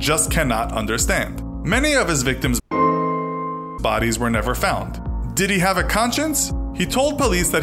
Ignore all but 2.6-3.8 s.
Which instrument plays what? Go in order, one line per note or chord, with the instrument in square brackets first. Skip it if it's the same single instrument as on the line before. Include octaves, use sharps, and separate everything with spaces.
[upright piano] E3 A3 C4 D#4 [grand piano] C6